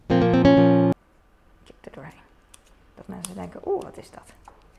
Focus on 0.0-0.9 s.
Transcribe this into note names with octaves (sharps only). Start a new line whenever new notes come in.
A#2 F3 A#3 C4
A#3
C4
C#4
A#2 F3 A#3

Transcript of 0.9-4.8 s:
kip erdoorheen. Dat mensen denken, oeh, wat is dat?